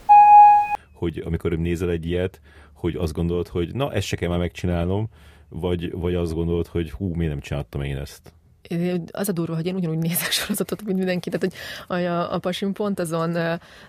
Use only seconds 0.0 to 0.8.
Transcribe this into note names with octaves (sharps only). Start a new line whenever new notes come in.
G#5